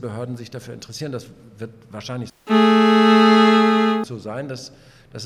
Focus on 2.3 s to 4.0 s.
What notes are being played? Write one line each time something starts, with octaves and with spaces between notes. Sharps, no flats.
A3 G#4